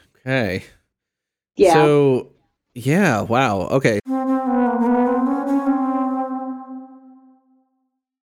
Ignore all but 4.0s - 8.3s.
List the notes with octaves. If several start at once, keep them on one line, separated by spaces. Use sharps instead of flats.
C4
C4
B3
A#3
A#3
B3
C4
C#4
C#4
C4